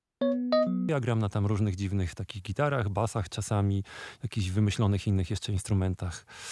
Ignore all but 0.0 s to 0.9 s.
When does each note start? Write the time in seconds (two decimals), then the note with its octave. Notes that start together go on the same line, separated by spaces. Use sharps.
0.21 B3 C#5
0.52 D#5
0.67 F#3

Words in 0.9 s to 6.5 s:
Ja gram na tam różnych dziwnych takich gitarach, basach czasami, jakichś wymyślonych innych jeszcze instrumentach